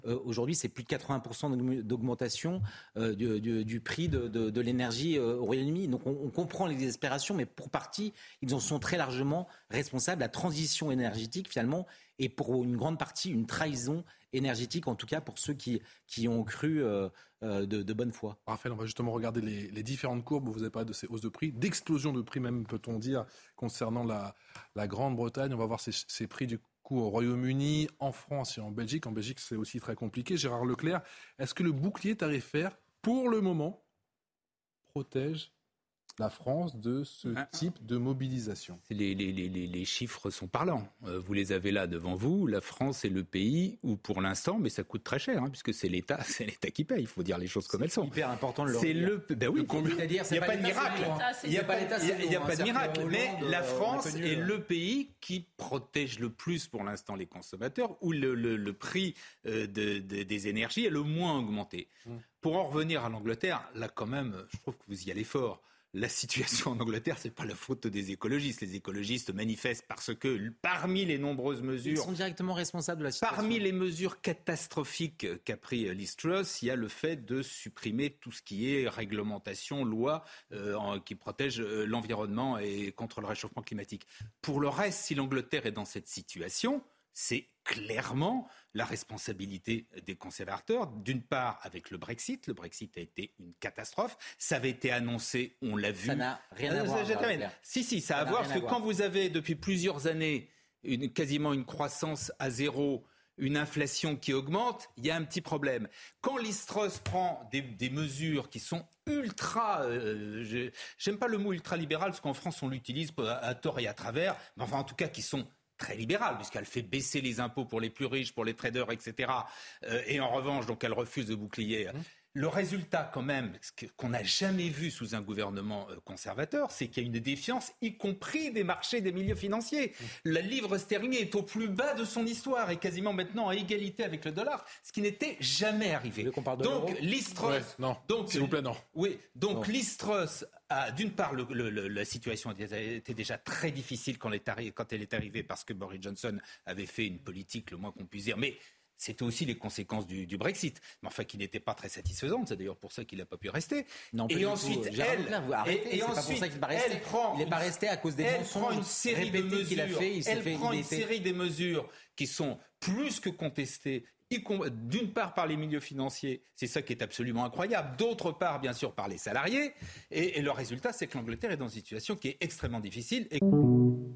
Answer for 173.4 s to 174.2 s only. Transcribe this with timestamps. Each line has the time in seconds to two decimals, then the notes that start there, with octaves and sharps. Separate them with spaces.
173.42 G3
173.52 D3
173.63 B2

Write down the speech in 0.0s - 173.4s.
Euh, aujourd'hui, c'est plus de 80% d'augmentation euh, du, prix de, l'énergie au Royaume-Uni. Donc on, comprend les désespérations, mais pour partie, ils en sont très largement responsables. La transition énergétique, finalement, est pour une grande partie une trahison énergétique, en tout cas pour ceux qui, ont cru euh, euh, de, bonne foi. Raphaël, on va justement regarder les, différentes courbes. Vous avez parlé de ces hausses de prix, d'explosion de prix même, peut-on dire, concernant la Grande-Bretagne. On va voir ces, prix du au Royaume-Uni, en France et en Belgique. En Belgique, c'est aussi très compliqué. Gérard Leclerc, est-ce que le bouclier tarifaire, pour le moment, protège la France de ce ah, ah. type de mobilisation les, les, les, les, chiffres sont parlants. Euh, vous les avez là devant vous. La France est le pays où, pour l'instant, mais ça coûte très cher, hein, puisque c'est l'État, c'est l'État qui paye. Il faut dire les choses comme elles sont. C'est hyper important de le C'est le, ben oui. C'est-à-dire, il n'y a pas de miracle. Il n'y a pas, il y a pas de miracle. Mais la France est le pays qui protège le plus, pour l'instant, les consommateurs, où le, le, le prix euh, de, de, des énergies est le moins augmenté. Hum. Pour en revenir à l'Angleterre, là, quand même, je trouve que vous y allez fort la situation en Angleterre, c'est pas la faute des écologistes. Les écologistes manifestent parce que parmi les nombreuses mesures, ils sont directement responsables de la situation. Parmi les mesures catastrophiques qu'a pris Liz Truss, il y a le fait de supprimer tout ce qui est réglementation, loi euh, qui protège euh, l'environnement et contre le réchauffement climatique. Pour le reste, si l'Angleterre est dans cette situation, c'est clairement la responsabilité des conservateurs. D'une part, avec le Brexit. Le Brexit a été une catastrophe. Ça avait été annoncé, on l'a vu. Ça n'a rien à voir. Si, si, ça, a à voir. Parce que quand vous avez, depuis plusieurs années, une, quasiment une croissance à zéro, une inflation qui augmente, il y a un petit problème. Quand l'Istros prend des, mesures qui sont ultra, euh, j'aime pas le mot ultra libéral parce qu'en France on l'utilise à, tort et à travers, mais enfin en tout cas qui sont très libérale, puisqu'elle fait baisser les impôts pour les plus riches, pour les traders, etc. Euh, et en revanche, donc elle refuse de bouclier. Le résultat, quand même, qu'on n'a jamais vu sous un gouvernement euh, conservateur, c'est qu'il y a une défiance, y compris des marchés, des milieux financiers. Mmh. La livre sterling est au plus bas de son histoire et quasiment maintenant à égalité avec le dollar, ce qui n'était jamais arrivé. donc, l'Istrus. non, s'il vous plaît, non. Oui, donc l'Istrus a, d'une part, la situation était déjà très difficile quand elle est arrivée parce que Boris Johnson avait fait une politique, le moins qu'on puisse dire, mais c'était aussi les conséquences du, Brexit, mais enfin qui n'était pas très satisfaisante. C'est d'ailleurs pour ça qu'il n'a pas pu rester. Non, et ensuite, elle, et, ensuite, elle prend, il n'est pas resté à cause des elle prend une série de mesures. A fait, elle prend une série des mesures qui sont plus que contestées, d'une part par les milieux financiers, c'est ça qui est absolument incroyable, d'autre part bien sûr par les salariés, et, le résultat c'est que l'Angleterre est dans une situation qui est extrêmement difficile et